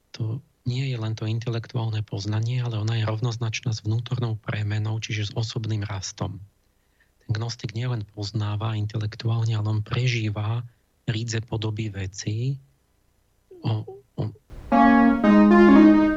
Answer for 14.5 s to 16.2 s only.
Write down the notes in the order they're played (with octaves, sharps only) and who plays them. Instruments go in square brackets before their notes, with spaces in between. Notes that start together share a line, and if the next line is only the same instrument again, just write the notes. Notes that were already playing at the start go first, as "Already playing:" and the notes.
[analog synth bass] A#3 [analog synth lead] C#4
[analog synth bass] G#3 [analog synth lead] D#4
[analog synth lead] F4
C#4
D#4
D#4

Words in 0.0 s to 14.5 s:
to nie je len to intelektuálne poznanie, ale ona je rovnoznačná s vnútornou premenou, čiže s osobným rastom. Ten gnostik nielen poznáva intelektuálne, ale on prežíva rídze podoby vecí. O, on,